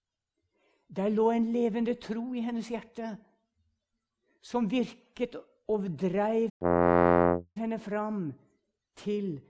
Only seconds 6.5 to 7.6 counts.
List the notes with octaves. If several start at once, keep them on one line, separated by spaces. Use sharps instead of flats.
F2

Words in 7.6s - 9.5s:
henne fram til